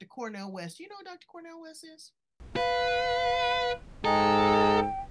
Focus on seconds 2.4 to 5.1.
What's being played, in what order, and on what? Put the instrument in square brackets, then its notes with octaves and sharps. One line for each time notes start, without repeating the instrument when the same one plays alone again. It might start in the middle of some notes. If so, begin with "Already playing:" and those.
[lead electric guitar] B4 [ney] F5
[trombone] G#2 [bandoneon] G#3 G#4 A#5 [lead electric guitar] A4 [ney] G5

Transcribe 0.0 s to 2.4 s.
Cornel West. You know who Dr. Cornel West is?